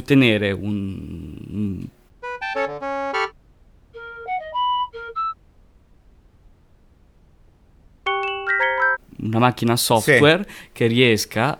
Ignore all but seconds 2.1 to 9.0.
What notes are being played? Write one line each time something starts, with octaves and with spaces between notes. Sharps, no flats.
B4
G5 A5
C#4 A4 C#5
D3
C#4
G4 A4 B5 C#6 F6
A#4
F#5
D#5
B5
A#4
E6
G4 G5 C#6 F#6 C#7 G7
E7 F#7
F6 G6 A#6 B6
C5 A#5 G#6 B6 C#7 G7
B5 E6 G6